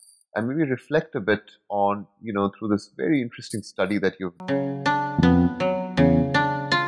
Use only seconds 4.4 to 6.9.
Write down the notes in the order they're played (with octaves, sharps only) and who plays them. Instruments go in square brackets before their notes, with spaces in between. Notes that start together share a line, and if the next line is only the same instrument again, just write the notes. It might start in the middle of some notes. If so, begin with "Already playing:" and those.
Already playing: [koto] F#3
C#3
D4
[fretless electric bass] E2
[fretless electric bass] F2 [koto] B3
[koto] F#3
[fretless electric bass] E2 [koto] C#3
[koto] D4
F4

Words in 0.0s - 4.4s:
and maybe reflect a bit on, you know, through this very interesting study that you've